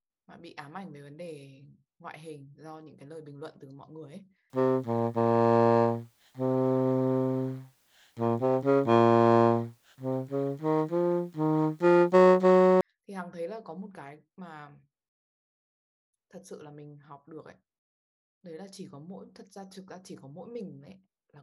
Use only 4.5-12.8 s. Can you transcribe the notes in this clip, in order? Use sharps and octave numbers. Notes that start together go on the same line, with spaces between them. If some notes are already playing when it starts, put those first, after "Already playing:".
C3
A#2
A#2
C3
A#2
C3
C#3
A#2
C3
C#3
D#3
F3
D#3
F3
F#3
F#3